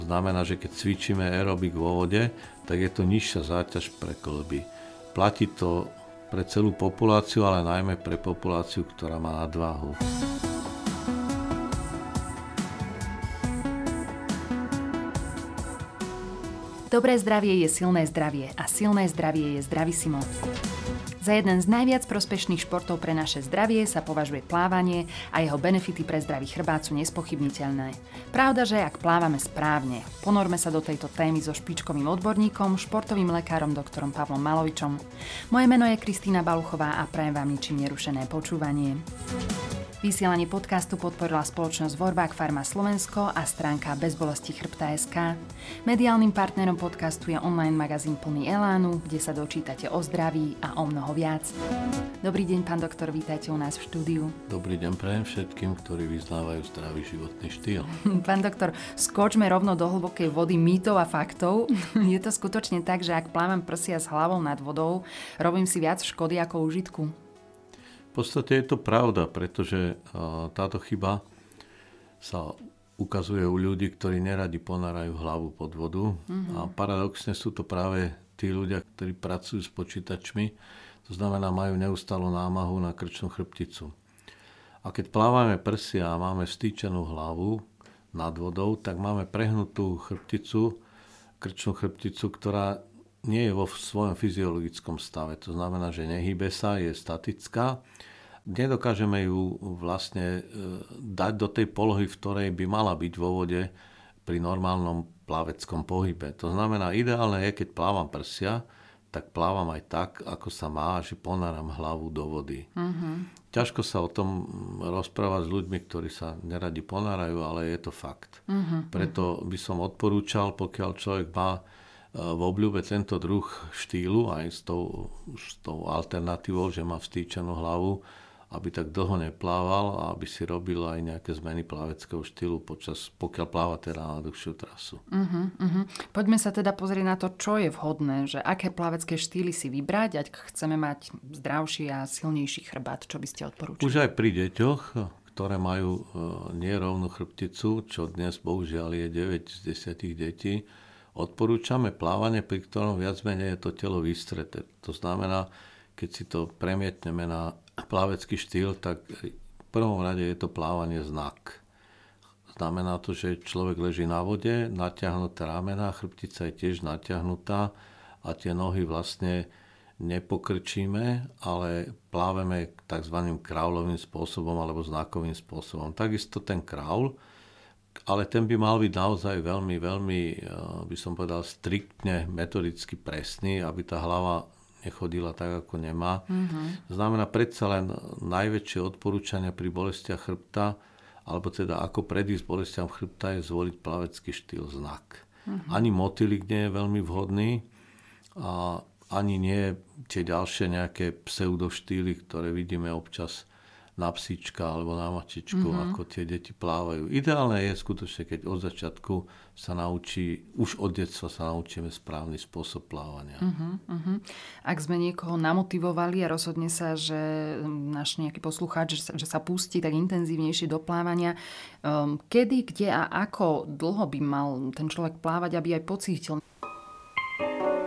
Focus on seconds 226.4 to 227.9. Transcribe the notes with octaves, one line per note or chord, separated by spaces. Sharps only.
D#6
C6
C4 D#4 G#4 D5 A5
F#3 D4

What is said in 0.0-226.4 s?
znamená, že keď cvičíme aerobik vo vode, tak je to nižšia záťaž pre klby. Platí to pre celú populáciu, ale najmä pre populáciu, ktorá má nadváhu. Dobré zdravie je silné zdravie a silné zdravie je zdravisimo. Za jeden z najviac prospešných športov pre naše zdravie sa považuje plávanie a jeho benefity pre zdravý chrbát sú nespochybniteľné. Pravda, že ak plávame správne, ponorme sa do tejto témy so špičkovým odborníkom, športovým lekárom doktorom Pavlom Malovičom. Moje meno je Kristýna Baluchová a prajem vám ničím nerušené počúvanie. Vysielanie podcastu podporila spoločnosť Vorbák Farma Slovensko a stránka Bezbolesti chrbta SK. Mediálnym partnerom podcastu je online magazín plný Elánu, kde sa dočítate o zdraví a o mnoho viac. Dobrý deň, pán doktor, vítajte u nás v štúdiu. Dobrý deň prajem všetkým, ktorí vyznávajú zdravý životný štýl. pán doktor, skočme rovno do hlbokej vody mýtov a faktov. je to skutočne tak, že ak plávam prsia s hlavou nad vodou, robím si viac škody ako užitku? V podstate je to pravda, pretože táto chyba sa ukazuje u ľudí, ktorí neradi ponárajú hlavu pod vodu. Mm-hmm. A paradoxne sú to práve tí ľudia, ktorí pracujú s počítačmi, to znamená majú neustálu námahu na krčnú chrbticu. A keď plávame prsia a máme stýčenú hlavu nad vodou, tak máme prehnutú chrbticu, krčnú chrbticu, ktorá nie je vo svojom fyziologickom stave. To znamená, že nehybe sa, je statická. Nedokážeme ju vlastne e, dať do tej polohy, v ktorej by mala byť vo vode pri normálnom plaveckom pohybe. To znamená, ideálne je, keď plávam prsia, tak plávam aj tak, ako sa má, že ponáram hlavu do vody. Uh-huh. Ťažko sa o tom rozprávať s ľuďmi, ktorí sa neradi ponárajú, ale je to fakt. Uh-huh. Preto by som odporúčal, pokiaľ človek má v obľúbe tento druh štýlu aj s tou, s tou alternatívou, že má vstýčenú hlavu, aby tak dlho neplával a aby si robil aj nejaké zmeny plaveckého štýlu počas, pokiaľ pláva teda na dlhšiu trasu. Uh-huh, uh-huh. Poďme sa teda pozrieť na to, čo je vhodné, že aké plavecké štýly si vybrať, ak chceme mať zdravší a silnejší chrbát, čo by ste odporúčali? Už aj pri deťoch, ktoré majú e, nerovnú chrbticu, čo dnes bohužiaľ je 9 z 10 detí, Odporúčame plávanie, pri ktorom viac menej je to telo vystreté. To znamená, keď si to premietneme na plávecký štýl, tak v prvom rade je to plávanie znak. Znamená to, že človek leží na vode, natiahnuté ramena, chrbtica je tiež natiahnutá a tie nohy vlastne nepokrčíme, ale pláveme tzv. kraulovým spôsobom alebo znakovým spôsobom. Takisto ten kraul, ale ten by mal byť naozaj veľmi, veľmi, eh, by som povedal, striktne metodicky presný, aby tá hlava nechodila tak, ako nemá. Mm-hmm. Znamená predsa len najväčšie odporúčania pri bolestiach chrbta, alebo teda ako predísť bolestiam chrbta je zvoliť plavecký štýl znak. Mm-hmm. Ani motilik nie je veľmi vhodný a ani nie tie ďalšie nejaké pseudoštýly, ktoré vidíme občas na psíčka alebo na mačičku, mm-hmm. ako tie deti plávajú. Ideálne je skutočne, keď od začiatku sa naučí, už od detstva sa naučíme správny spôsob plávania. Mm-hmm. Ak sme niekoho namotivovali a rozhodne sa, že náš nejaký poslucháč, že sa, že sa pustí tak intenzívnejšie do plávania, um, kedy, kde a ako dlho by mal ten človek plávať, aby aj pocítil